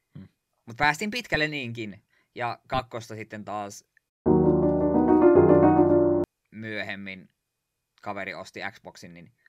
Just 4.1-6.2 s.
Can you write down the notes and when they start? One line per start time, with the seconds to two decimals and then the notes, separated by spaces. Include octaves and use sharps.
4.26 D#2 D#3 F#3 D#4 F#4
4.44 D4 F4
4.62 D4
4.81 D4
4.94 B3 D#4
5.08 D#4 F#4
5.21 D4 F4
5.35 F#2 D#3 F#3 F4 G#4
5.49 D4 F4
5.63 D#4 F#4
5.76 D4 F4
5.90 D4 F4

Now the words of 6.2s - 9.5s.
myöhemmin kaveri osti Xboxin, niin